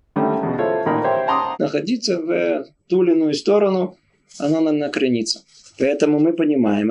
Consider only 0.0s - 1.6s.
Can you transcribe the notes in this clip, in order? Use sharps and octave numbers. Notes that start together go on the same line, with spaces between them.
D3 D#3 G3 A3 C#4 E4
E2 B2
E4 F4 A4 C5 C#5
A1 A#2 D#3 D#4 A#4 B5
G4 C5 C#5 E5 G5
F#5 A5 A#5 C6 D6 D#6